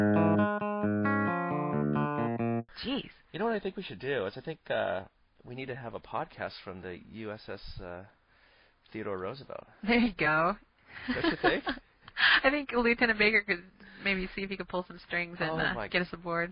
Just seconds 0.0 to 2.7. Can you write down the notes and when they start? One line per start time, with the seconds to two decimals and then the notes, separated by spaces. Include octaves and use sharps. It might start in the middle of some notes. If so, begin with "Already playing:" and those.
Already playing: G#2
0.16 E3
0.39 G#3
0.61 G#3
0.83 G#2
1.05 C#4
1.27 F3
1.51 D3
1.73 D2
1.96 D3
2.18 A#2
2.39 A#2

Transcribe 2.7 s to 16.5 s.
Jeez. You know what I think we should do is I think uh, we need to have a podcast from the USS uh, Theodore Roosevelt. There you go. Don't you think? I think Lieutenant Baker could maybe see if he could pull some strings and Oh uh, get us aboard.